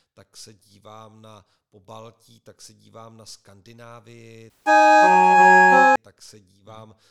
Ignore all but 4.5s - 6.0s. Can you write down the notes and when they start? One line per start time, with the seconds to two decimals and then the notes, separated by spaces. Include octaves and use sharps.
4.67 D#4 G#5
5.02 F#3
5.37 F#3
5.71 C4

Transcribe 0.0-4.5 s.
tak se dívám na Pobaltí, tak se dívám na Skandinávii,